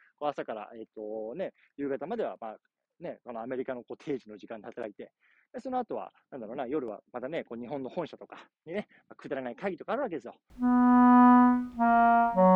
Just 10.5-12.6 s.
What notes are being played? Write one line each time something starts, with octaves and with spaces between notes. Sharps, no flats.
B3
A#3
F#3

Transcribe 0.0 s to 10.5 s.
こう朝から、えっとね、夕方までは、まあ、ね、このアメリカのこう定時の時間で働いて、でその後は、なんだろうな、夜はまたね、こう日本の本社とかにね、まあ、くだらない会議とかあるわけですよ。